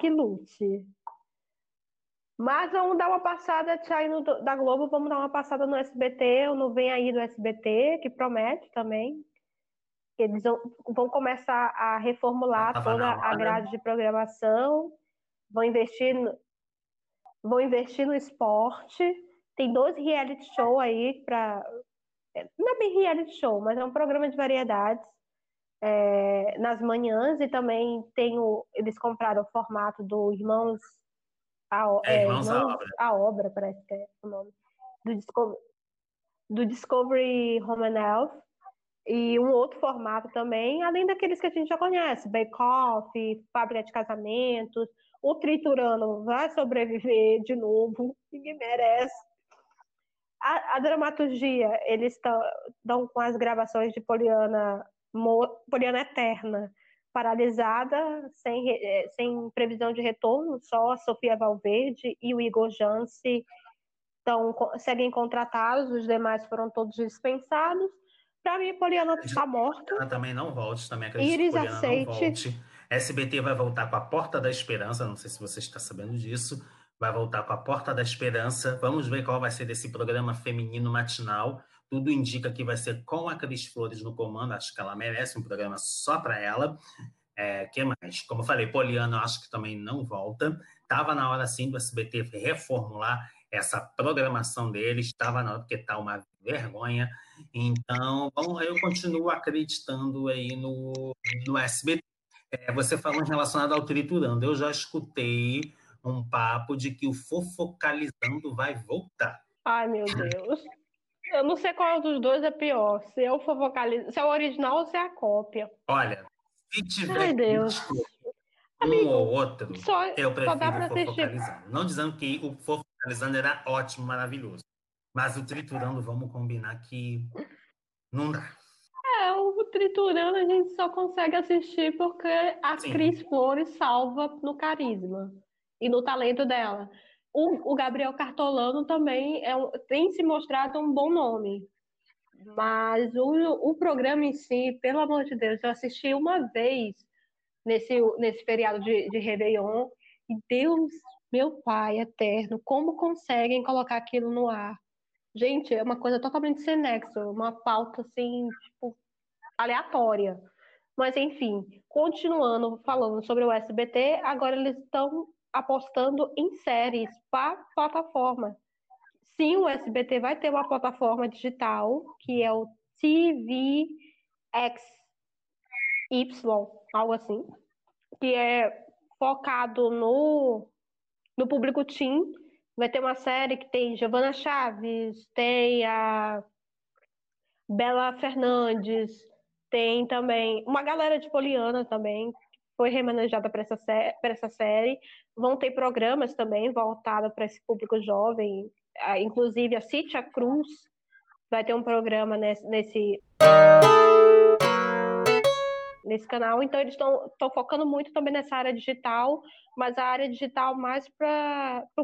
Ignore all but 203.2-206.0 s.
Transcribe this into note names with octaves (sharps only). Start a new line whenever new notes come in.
D#3 G3 D#4
A3 E4 G#4 A4
F#3 A#3 B4
B3 A4
C#5